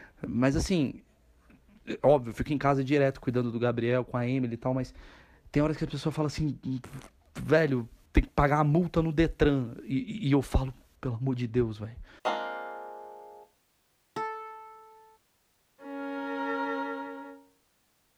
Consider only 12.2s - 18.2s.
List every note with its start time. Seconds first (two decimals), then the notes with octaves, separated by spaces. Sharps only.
12.25 G#3 A#3 C4 D4 F4
14.16 A4
15.83 C#4 A#4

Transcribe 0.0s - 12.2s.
Mas assim, Óbvio, fico em casa direto cuidando do Gabriel, com a Emily e tal, mas tem horas que a pessoa fala assim, velho, tem que pagar a multa no Detran. E, e eu falo, pelo amor de Deus, velho,